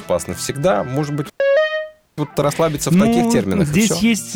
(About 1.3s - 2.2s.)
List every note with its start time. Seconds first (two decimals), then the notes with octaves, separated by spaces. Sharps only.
1.40 C#5
1.57 D#5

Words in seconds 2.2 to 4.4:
вот расслабиться в Ну, таких терминах. Здесь есть